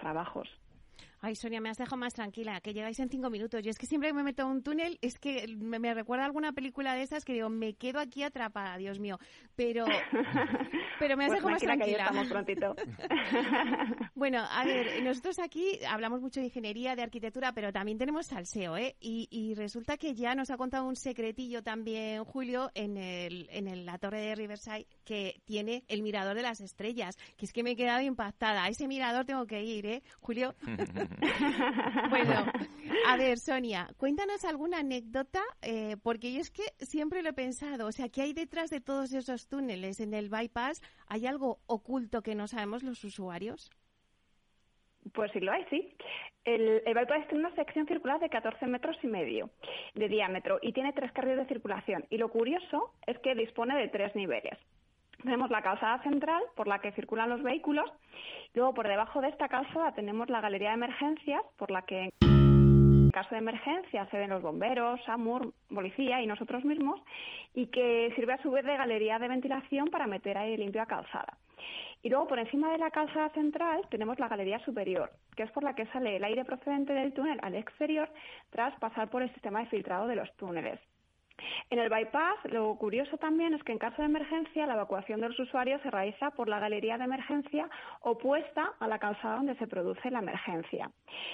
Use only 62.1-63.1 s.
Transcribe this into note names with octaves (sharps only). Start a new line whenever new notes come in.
C#2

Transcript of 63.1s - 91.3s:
caso de emergencia se ven los bomberos, AMUR, policía y nosotros mismos, y que sirve a su vez de galería de ventilación para meter aire limpio a calzada. Y luego, por encima de la calzada central, tenemos la galería superior, que es por la que sale el aire procedente del túnel al exterior tras pasar por el sistema de filtrado de los túneles. En el bypass, lo curioso también es que en caso de emergencia, la evacuación de los usuarios se realiza por la galería de emergencia opuesta a la calzada donde se produce la emergencia.